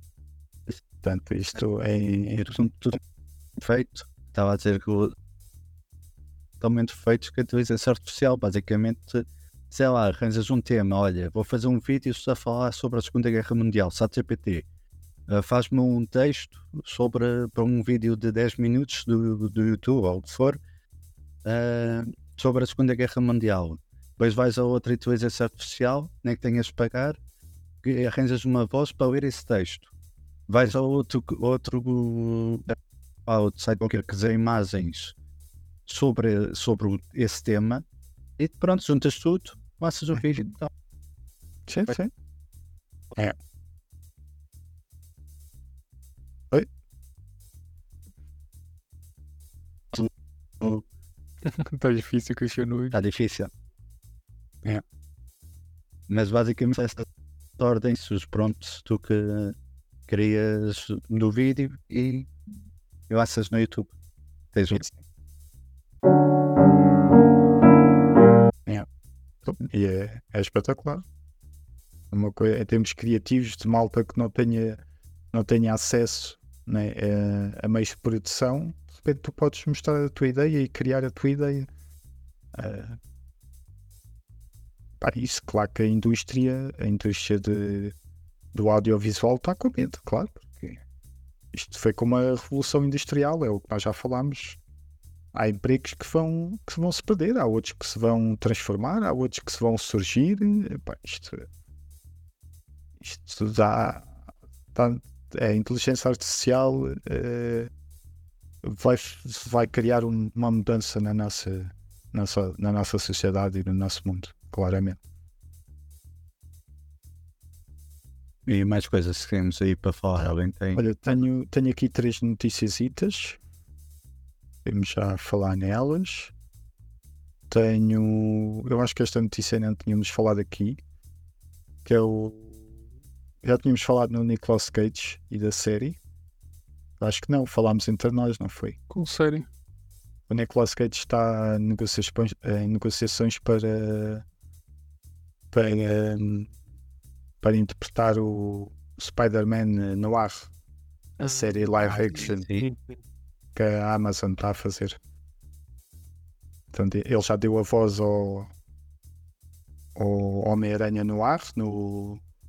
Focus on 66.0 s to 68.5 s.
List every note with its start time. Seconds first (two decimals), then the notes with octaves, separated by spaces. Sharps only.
66.03 D3 F#3 C#4 F#4
66.56 F#2 D3 G3 C#4
67.09 F#2 D3 A#3
67.62 F#2 D3 A#3 E4
68.15 A#2 G3 A#3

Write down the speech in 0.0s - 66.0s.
Portanto, isto é. E tudo, tudo feito. Estava a dizer que totalmente feitos com a inteligência artificial. Basicamente, sei lá, arranjas um tema. Olha, vou fazer um vídeo a falar sobre a Segunda Guerra Mundial, ChatGPT. Uh, Faz-me um texto sobre para um vídeo de 10 minutos do, do YouTube ou o que for uh, sobre a Segunda Guerra Mundial. Depois vais a outra inteligência artificial, nem que tenhas de pagar, arranjas uma voz para ler esse texto. Vais a outro, outro, a outro site qualquer que dê imagens sobre, sobre esse tema e pronto, juntas tudo, passas o vídeo e tal. Sim, sim. tá difícil, Cristiano. Está difícil. É. Mas basicamente essa ordem, se os prompts tu que crias no vídeo e lanças no YouTube. Tens um